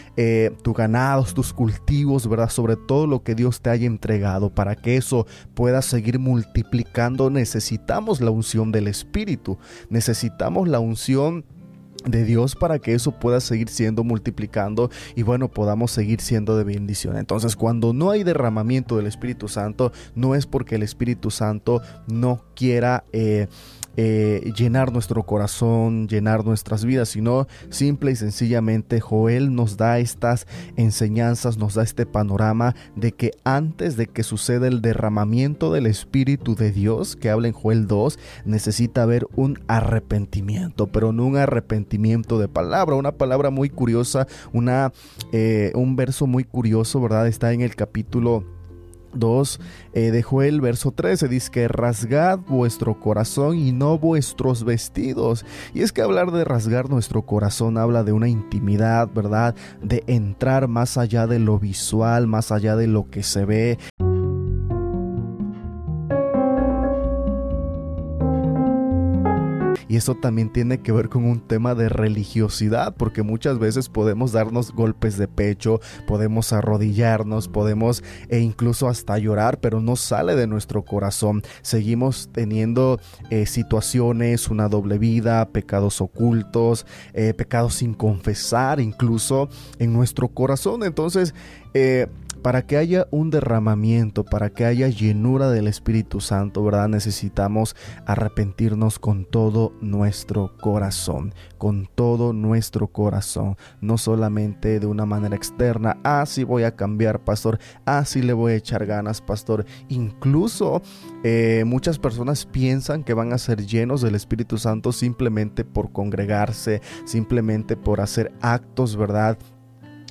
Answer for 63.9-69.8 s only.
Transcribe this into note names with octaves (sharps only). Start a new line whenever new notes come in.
F#2 F#4
C#3
F#1
A#2 F4
F#3
A#2
G#3
D#2
D#3
A#2 C#4
G#3 C4
A#1 C#4
C4
A#1 C#4
A#1
G#3
D#2
D#2
D#2
D#3 C4
D#3
C4
A#3
F2
F#3
G#4
D#3
G#3 F#4